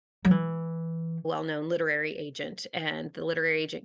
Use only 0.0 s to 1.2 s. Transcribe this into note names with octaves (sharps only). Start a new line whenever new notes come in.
F#3
E3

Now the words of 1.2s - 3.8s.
well-known literary agent and the literary agent